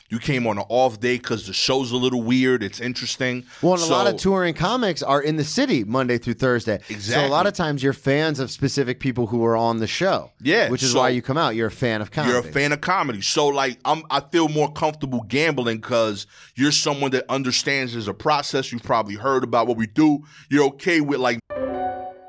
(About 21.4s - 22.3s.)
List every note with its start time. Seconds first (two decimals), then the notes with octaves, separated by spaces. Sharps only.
21.50 D5
21.56 C4
21.62 C#5
21.68 F#4
21.74 F#5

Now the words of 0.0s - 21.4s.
you came on an off day because the show's a little weird. It's interesting. Well, and a lot of touring comics are in the city Monday through Thursday. Exactly. So a lot of times you're fans of specific people who are on the show. Yeah, Which is so- why you come out. You're a fan of comedy. You're a fan of comedy. So like I'm I feel more comfortable gambling because you're someone that understands there's a process. You've probably heard about what we do. You're okay with like